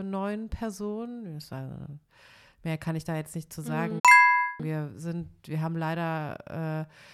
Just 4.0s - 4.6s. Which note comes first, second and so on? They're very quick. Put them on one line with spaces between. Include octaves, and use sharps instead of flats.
B5 C7 G#6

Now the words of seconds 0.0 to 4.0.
neuen Person. Das war, mehr kann ich da jetzt nicht zu sagen.